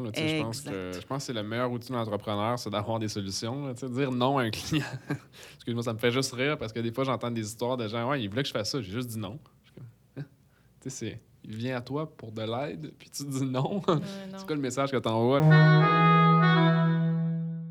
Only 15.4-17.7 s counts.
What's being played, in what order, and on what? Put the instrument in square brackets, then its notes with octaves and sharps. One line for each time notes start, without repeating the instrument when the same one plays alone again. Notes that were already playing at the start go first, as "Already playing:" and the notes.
Already playing: [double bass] D#3
[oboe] F#4
[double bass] E3 [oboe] G#4
[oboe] F#4
E4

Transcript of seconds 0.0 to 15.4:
Là, je, pense que, je pense que c'est le meilleur outil d'un entrepreneur, c'est d'avoir des solutions. là, dire non à un client. Excuse-moi, ça me fait juste rire parce que des fois, j'entends des histoires de gens Ouais, il voulait que je fasse ça. J'ai juste dit non. Hein? Tu sais, c'est il vient à toi pour de l'aide, puis tu dis non. C'est quoi le message que tu envoies?